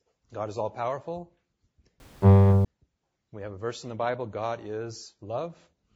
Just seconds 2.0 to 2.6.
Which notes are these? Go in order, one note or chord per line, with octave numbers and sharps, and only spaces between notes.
G2